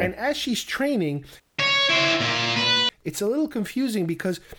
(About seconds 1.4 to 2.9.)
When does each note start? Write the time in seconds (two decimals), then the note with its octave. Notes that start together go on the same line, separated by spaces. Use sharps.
1.60 C#5
1.90 E4 C5
2.20 A#2
2.56 B4